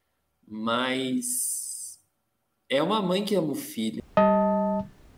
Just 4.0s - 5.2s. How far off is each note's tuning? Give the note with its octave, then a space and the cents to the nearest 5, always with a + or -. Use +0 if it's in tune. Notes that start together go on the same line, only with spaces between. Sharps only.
G3 +0 D#5 +20 A5 +0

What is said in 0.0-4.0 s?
Mas é uma mãe que ama o filho.